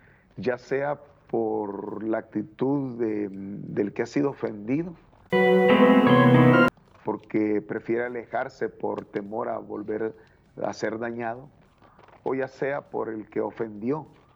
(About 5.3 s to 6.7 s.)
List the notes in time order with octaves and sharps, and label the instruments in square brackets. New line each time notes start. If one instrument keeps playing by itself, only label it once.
[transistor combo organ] F#3 [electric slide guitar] B4
[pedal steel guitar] G#3 A3 C4 [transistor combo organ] B3
[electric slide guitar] C3 E3 A#3 [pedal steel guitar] C#5 C6
[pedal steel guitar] D#4 E4
[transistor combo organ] F4 C5 F6